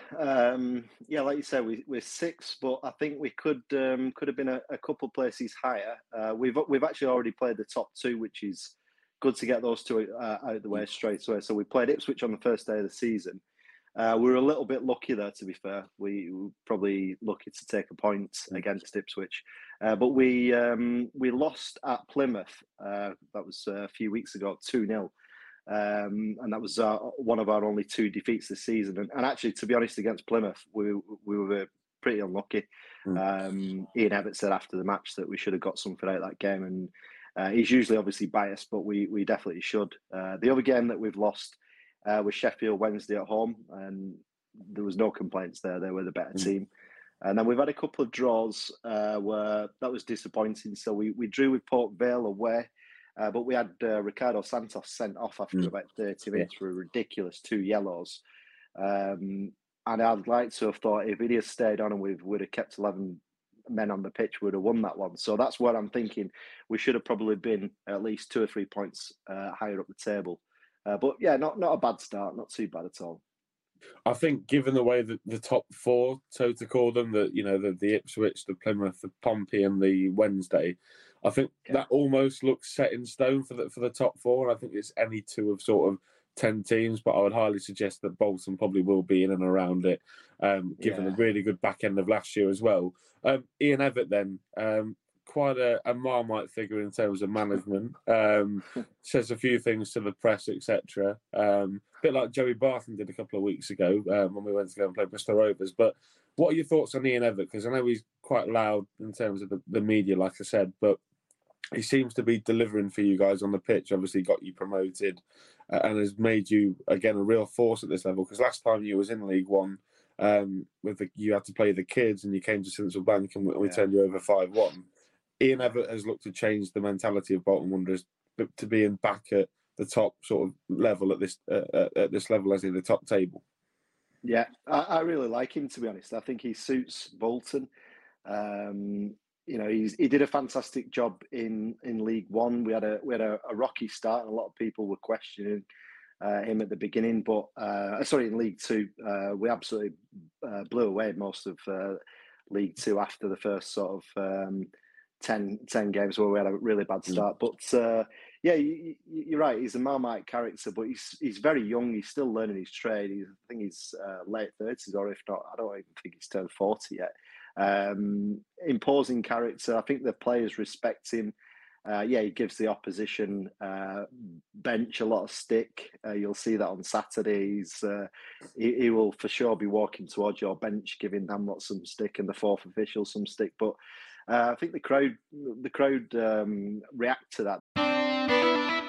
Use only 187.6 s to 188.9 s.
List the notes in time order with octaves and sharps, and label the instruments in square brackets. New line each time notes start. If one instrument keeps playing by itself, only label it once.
[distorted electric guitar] C4 [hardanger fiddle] D4
[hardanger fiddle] B3 [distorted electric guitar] D4
[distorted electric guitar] E4
D4
E4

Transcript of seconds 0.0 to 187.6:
Um, yeah, like you said, we, we're six, but I think we could um, could have been a, a couple places higher. Uh, we've we've actually already played the top two, which is good to get those two uh, out of the way straight away. So we played Ipswich on the first day of the season. Uh, we were a little bit lucky there, to be fair. We were probably lucky to take a point against Ipswich, uh, but we um, we lost at Plymouth. Uh, that was uh, a few weeks ago, two 0 um, and that was uh, one of our only two defeats this season. And, and actually, to be honest, against Plymouth, we we were pretty unlucky. Um, Ian Evatt said after the match that we should have got something out of that game, and uh, he's usually obviously biased, but we we definitely should. Uh, the other game that we've lost uh, was Sheffield Wednesday at home, and there was no complaints there. They were the better team. And then we've had a couple of draws uh, where that was disappointing. So we, we drew with Port Vale away, uh, but we had uh, Ricardo Santos sent off after about 30 minutes for a ridiculous two yellows. Um, and I'd like to have thought if he had stayed on and we would have kept 11 men on the pitch, we would have won that one. So that's what I'm thinking. We should have probably been at least two or three points uh, higher up the table. Uh, but yeah, not, not a bad start, not too bad at all. I think, given the way that the top four, so to call them, that you know the, the Ipswich, the Plymouth, the Pompey, and the Wednesday, I think that almost looks set in stone for the for the top four. I think it's any two of sort of ten teams, but I would highly suggest that Bolton probably will be in and around it, um, given Yeah. the really good back end of last year as well. Um, Ian Evatt, then. Um, Quite a, a marmite figure in terms of management. Um, says a few things to the press, etc. Um, a bit like Joey Barton did a couple of weeks ago um, when we went to go and play Bristol Rovers. But what are your thoughts on Ian Evatt? Because I know he's quite loud in terms of the, the media, like I said, but he seems to be delivering for you guys on the pitch. Obviously, got you promoted uh, and has made you again a real force at this level. Because last time you was in League One, um, with the, you had to play the kids, and you came to Sincil Bank, and we, we Yeah. turned you over five one. Ian Evatt has looked to change the mentality of Bolton Wanderers to being back at the top sort of level at this uh, at this level as in the top table. Yeah, I, I, really like him to be honest. I think he suits Bolton. Um, you know, he's he did a fantastic job in in League One. We had a we had a, a rocky start, and a lot of people were questioning uh, him at the beginning. But uh, sorry, in League Two, uh, we absolutely uh, blew away most of uh, League Two after the first sort of um, 10, 10, games where we had a really bad mm. start. Mm. But uh, yeah, you, are right. He's a Marmite character, but he's he's very young. He's still learning his trade. He's, I think he's late thirties, or if not, I don't even think he's turned forty yet. Um, imposing character. I think the players respect him. Uh, yeah, he gives the opposition uh, bench a lot of stick. Uh, you'll see that on Saturdays. Uh, he, he, will for sure be walking towards your bench, giving Hamlet some stick and the fourth official some stick. But uh, I think the crowd, the crowd um, react to that.